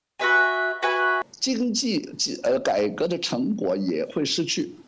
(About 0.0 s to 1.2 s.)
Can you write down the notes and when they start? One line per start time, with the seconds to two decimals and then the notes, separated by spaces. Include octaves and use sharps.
0.19 F#4 B4 E5 G#5
0.83 F#4 B4 E5 G#5